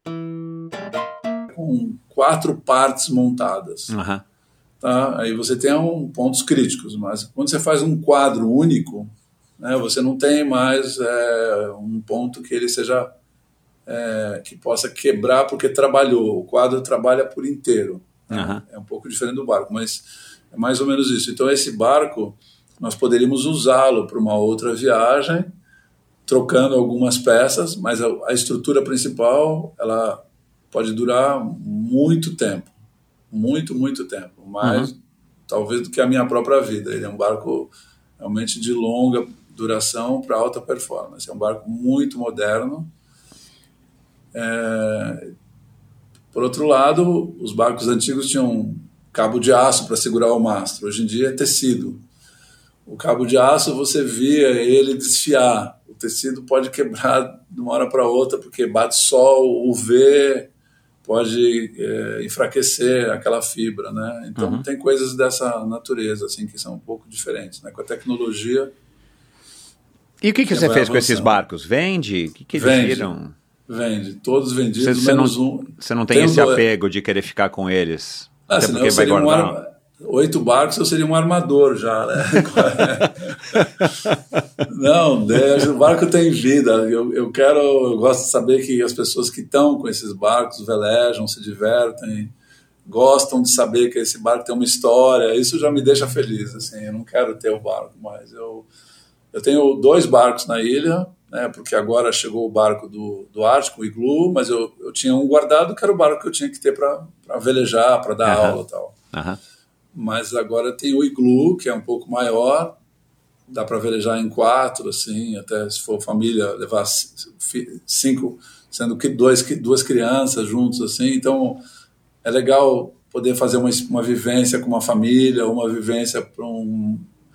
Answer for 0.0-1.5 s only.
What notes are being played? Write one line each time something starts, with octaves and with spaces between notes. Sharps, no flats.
E3
B1 G3 G#3 D5
A#4 D#5 F5 F#5 B5 C6
A#3 E5